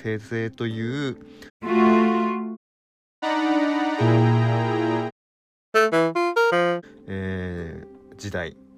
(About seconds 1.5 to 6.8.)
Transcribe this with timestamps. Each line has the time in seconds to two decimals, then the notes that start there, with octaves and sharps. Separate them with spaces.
1.65 A3 F4 F#4
3.22 D4 D#4 D5 F#5 A#5 B5
3.96 A#2 E4 G#4 G5 A#5
5.75 A3
5.92 E3
6.15 F4
6.36 A#4
6.52 F3